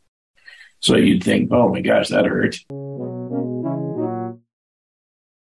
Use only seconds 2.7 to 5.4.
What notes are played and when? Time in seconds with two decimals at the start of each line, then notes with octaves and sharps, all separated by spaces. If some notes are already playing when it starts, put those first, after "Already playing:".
Already playing: C#3
2.96 B2 F#3 G#3 B3
3.30 B2 G#3 A#3 C#4
3.63 C#3 E3 G#3 C#4 E4
3.95 A#2 F#3 D#4 F#4